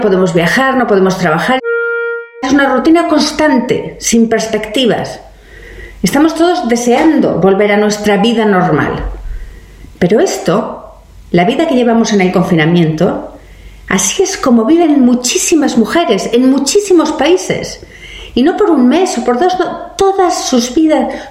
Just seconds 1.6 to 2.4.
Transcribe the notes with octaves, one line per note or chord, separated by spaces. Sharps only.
A#4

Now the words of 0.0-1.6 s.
podemos viajar, no podemos trabajar.